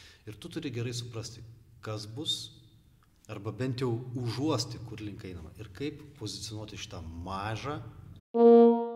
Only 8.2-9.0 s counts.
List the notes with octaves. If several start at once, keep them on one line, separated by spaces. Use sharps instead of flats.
A#3